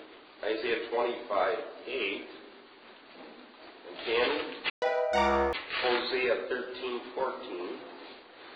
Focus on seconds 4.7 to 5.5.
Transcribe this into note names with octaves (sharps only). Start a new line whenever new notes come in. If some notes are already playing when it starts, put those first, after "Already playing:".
B4 D#5 E5 G5
C#2 F#5 A#5 D6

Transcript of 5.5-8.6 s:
Hosea 13.14.